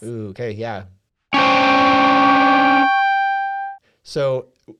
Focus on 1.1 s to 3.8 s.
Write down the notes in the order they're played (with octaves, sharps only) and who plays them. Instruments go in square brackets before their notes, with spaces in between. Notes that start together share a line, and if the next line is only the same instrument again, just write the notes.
[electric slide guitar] C#4 D4 C5 [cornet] G5 [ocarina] C#6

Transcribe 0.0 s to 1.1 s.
Ooh, okay, yeah.